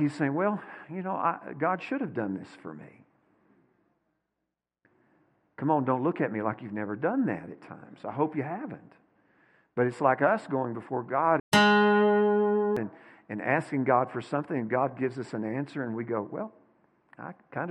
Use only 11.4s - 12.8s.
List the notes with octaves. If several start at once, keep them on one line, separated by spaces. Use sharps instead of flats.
G#3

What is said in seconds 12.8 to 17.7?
and, and asking God for something, and God gives us an answer, and we go, Well, I kind